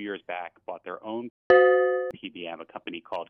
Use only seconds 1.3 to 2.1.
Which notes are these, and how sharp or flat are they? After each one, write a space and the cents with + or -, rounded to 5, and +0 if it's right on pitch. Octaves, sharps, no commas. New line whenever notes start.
F#4 +0 C5 -30